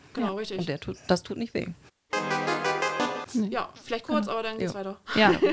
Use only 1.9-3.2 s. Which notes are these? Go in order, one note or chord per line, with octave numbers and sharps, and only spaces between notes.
D#3 G3 B3 D#4 G#4 C5
G4 B4
F4 G#4
G4 B4
G#4 C5
B3 D4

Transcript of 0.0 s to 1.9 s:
Genau, richtig. Und der tut, das tut nicht weh.